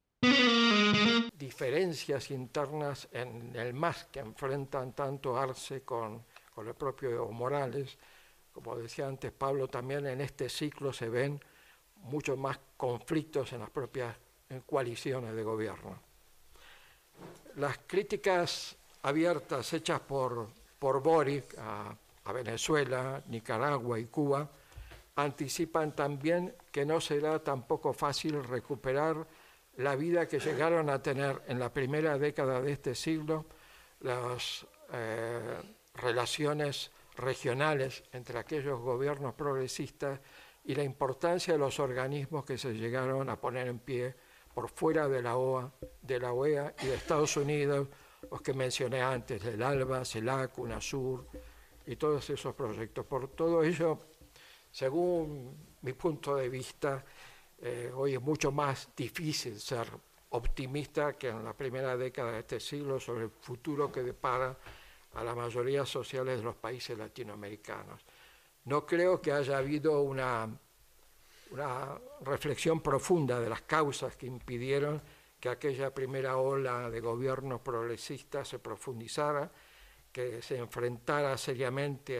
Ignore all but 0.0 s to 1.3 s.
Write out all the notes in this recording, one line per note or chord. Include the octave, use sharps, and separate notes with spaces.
B3
C#4
B3
A#3
G#3
G#3
A#3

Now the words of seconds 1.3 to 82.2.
diferencias internas en el MAS que enfrentan tanto Arce con, con el propio Morales. Como decía antes Pablo, también en este ciclo se ven muchos más conflictos en las propias coaliciones de gobierno. Las críticas abiertas hechas por, por Boric a Venezuela, Nicaragua y Cuba anticipan también que no será tampoco fácil recuperar la vida que llegaron a tener en la primera década de este siglo las eh, relaciones regionales entre aquellos gobiernos progresistas y la importancia de los organismos que se llegaron a poner en pie por fuera de la OA, de la OEA y de Estados Unidos, los que mencioné antes, el ALBA, CELAC, UNASUR y todos esos proyectos. Por todo ello, según mi punto de vista, eh, hoy es mucho más difícil ser optimista que en la primera década de este siglo sobre el futuro que depara a la mayoría sociales de los países latinoamericanos. No creo que haya habido una una reflexión profunda de las causas que impidieron que aquella primera ola de gobiernos progresistas se profundizara, que se enfrentara seriamente